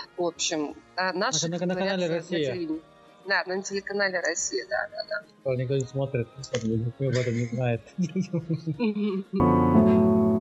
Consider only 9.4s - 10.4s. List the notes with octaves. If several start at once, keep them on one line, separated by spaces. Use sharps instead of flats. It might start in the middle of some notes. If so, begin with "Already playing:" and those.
Already playing: F#2 D3 F3 B3 C#6
A2 F#3 A3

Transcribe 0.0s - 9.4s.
В общем, а, наши На- на- на канале «Россия». телевидении. Да, на телеканале Россия, да, да, Что Никто не смотрит, никто об этом не знает. да.